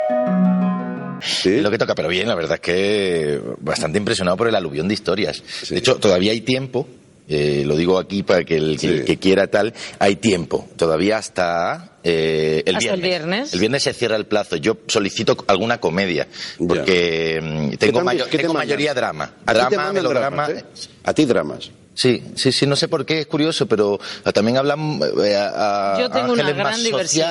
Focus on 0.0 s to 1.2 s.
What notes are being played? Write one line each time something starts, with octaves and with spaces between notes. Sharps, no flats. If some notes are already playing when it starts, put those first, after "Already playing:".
Already playing: D#5 F#5
B3
F#3
B2
G#3
B3
C#3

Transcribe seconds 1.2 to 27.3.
Sí. Es lo que toca, pero bien, la verdad es que bastante impresionado por el aluvión de historias. De hecho, todavía hay tiempo, eh, lo digo aquí para que el que, quiera tal, hay tiempo. Todavía hasta eh, el, Hasta viernes. el viernes. El viernes se cierra el plazo. Yo solicito alguna comedia, porque mm, ¿Qué tengo, te- mayo- tengo mayoría drama. ¿A ti te Drama, melodrama. dramas, eh? A ti dramas. Sí, sí, sí, no sé por qué, es curioso, pero también hablan eh, a, a Yo tengo una Ángeles gran más diversidad.